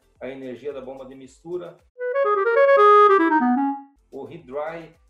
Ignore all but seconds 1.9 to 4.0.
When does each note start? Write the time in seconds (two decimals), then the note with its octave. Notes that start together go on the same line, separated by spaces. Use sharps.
1.98 B4
2.14 C#5
2.25 G#4
2.36 G4
2.45 A#4
2.56 C#5
2.67 C#5
2.78 G#4
3.09 G4
3.19 E4
3.30 D#4
3.41 B3
3.57 C#4